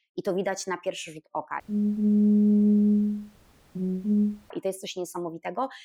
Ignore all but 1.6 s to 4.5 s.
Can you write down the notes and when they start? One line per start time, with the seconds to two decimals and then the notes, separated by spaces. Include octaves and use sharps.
1.69 G#3
1.98 G#3
3.75 F#3
4.04 G#3